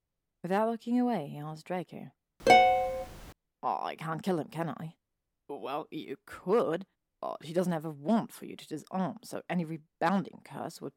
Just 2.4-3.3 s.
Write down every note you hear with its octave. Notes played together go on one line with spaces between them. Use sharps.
C5 F#5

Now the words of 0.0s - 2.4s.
Without looking away, he asked Draco,